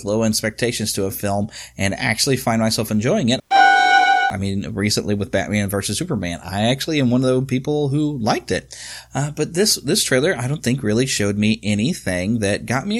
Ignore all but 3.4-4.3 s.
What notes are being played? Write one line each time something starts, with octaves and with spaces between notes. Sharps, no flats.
F#5 G5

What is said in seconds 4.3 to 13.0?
I mean, recently with Batman versus Superman, I actually am one of the people who liked it. Uh, but this, this trailer, I don't think really showed me anything that got me